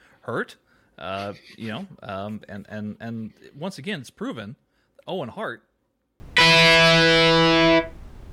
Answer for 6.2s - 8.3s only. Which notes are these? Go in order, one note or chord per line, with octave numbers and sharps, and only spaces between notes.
E4 B4